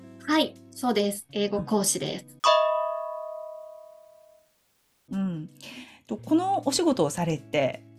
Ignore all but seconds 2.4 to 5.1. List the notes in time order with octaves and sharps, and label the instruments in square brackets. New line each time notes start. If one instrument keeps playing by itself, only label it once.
[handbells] D#5 E5 B5 C#6 D#6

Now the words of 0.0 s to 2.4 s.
はい、そうです。英語講師です。